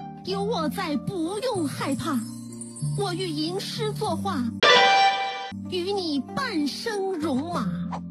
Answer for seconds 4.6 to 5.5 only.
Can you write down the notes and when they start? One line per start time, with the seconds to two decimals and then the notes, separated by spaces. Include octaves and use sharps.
4.64 D5
4.70 B4
4.76 G5